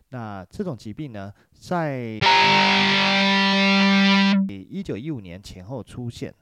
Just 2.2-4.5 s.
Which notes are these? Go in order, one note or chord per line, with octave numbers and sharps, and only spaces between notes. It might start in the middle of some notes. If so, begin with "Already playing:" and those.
G3 A#5